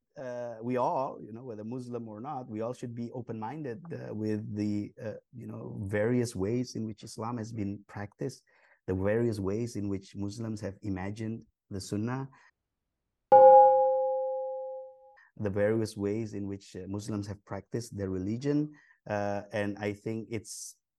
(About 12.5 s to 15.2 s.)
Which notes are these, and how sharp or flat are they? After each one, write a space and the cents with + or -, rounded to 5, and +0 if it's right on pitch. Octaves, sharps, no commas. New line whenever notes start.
C5 +0 G#5 -15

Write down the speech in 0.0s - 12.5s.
uh, we all, you know, whether Muslim or not, we all should be open-minded uh, with the, uh, you know, various ways in which Islam has been practiced, the various ways in which Muslims have imagined the Sunnah,